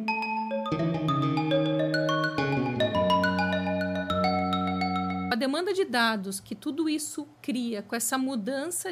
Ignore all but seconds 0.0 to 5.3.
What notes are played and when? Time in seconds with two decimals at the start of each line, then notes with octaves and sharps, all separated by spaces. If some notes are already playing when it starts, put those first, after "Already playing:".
Already playing: A3
0.08 A5
0.22 A5
0.37 A5
0.51 C#5
0.66 D#6
0.72 D#3
0.79 E3 E5
0.94 D#3 G#5
1.08 C#3 D#6
1.22 D#3 D#6
1.37 G#5
1.51 C#5
1.66 C#5
1.79 D#5
1.94 F#6
2.09 C#6
2.24 F#6
2.38 C#3 G#5
2.52 B2 G#5
2.66 G#5
2.76 A2 D#5
2.95 F#2 B5
3.10 B5
3.24 F#6
3.39 G#5
3.53 D#5
3.67 G#5
3.81 F#6
3.95 D#5
4.10 F#2 E6
4.24 F#5
4.39 F#5
4.53 E6
4.67 F#5
4.81 F#5
4.96 E6
5.10 F#5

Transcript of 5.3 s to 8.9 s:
a demanda de dados que tudo isso cria, com essa mudança